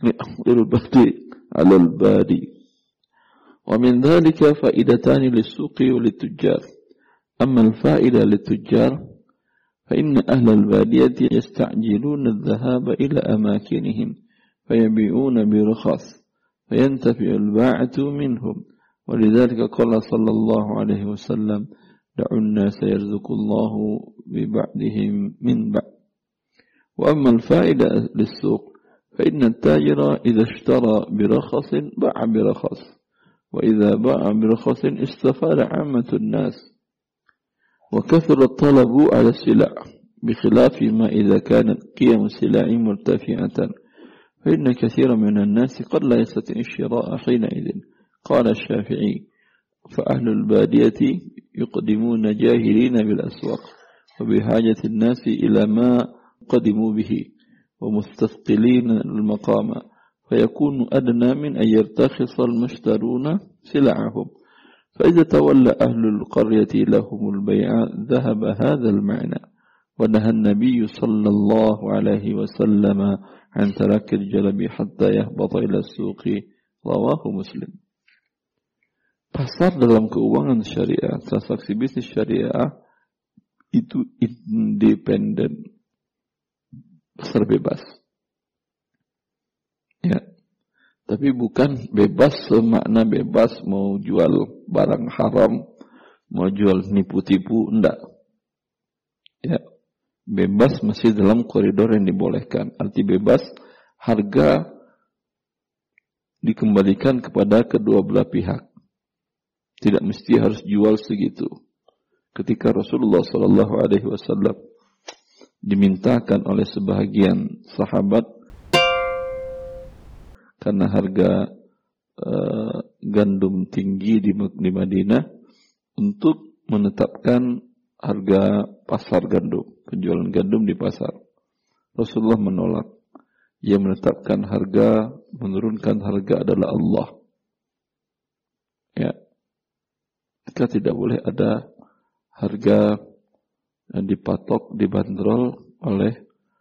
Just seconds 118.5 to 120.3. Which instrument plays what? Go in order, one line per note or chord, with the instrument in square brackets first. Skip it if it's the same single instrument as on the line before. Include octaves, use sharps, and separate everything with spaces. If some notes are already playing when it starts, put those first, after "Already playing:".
[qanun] C5 F5 D6